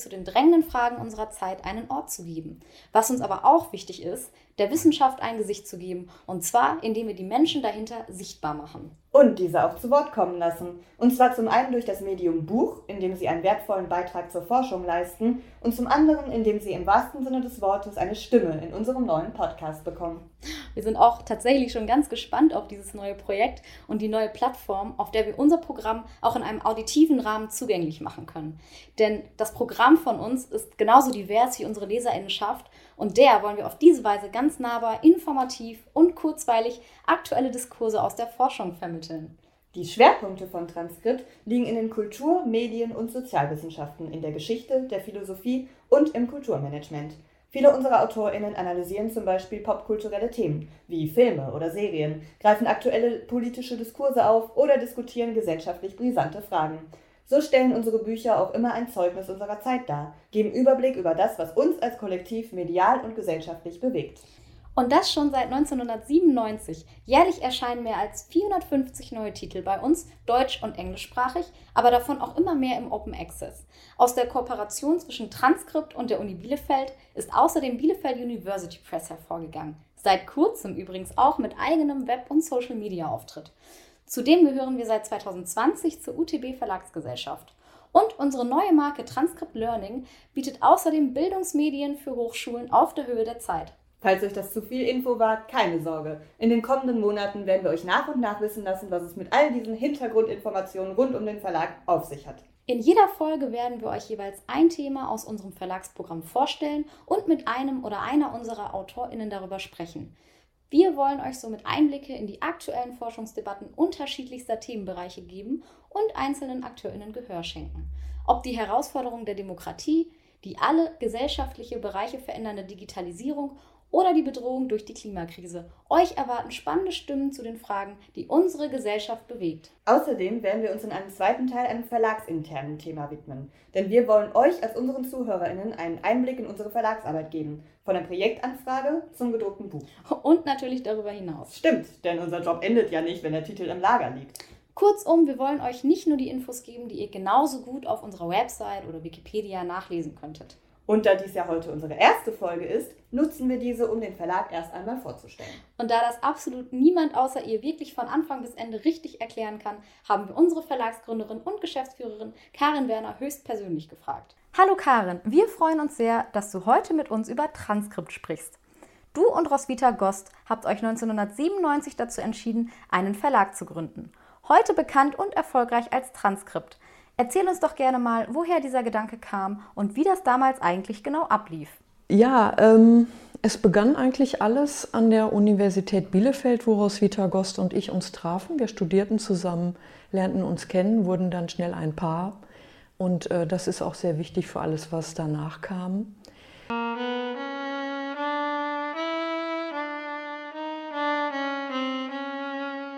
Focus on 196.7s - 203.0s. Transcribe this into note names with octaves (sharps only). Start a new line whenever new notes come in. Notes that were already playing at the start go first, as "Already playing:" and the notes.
Already playing: A#3
B3
C#4
D4
E4
D4
D#4
D4
C#4
C4
C#4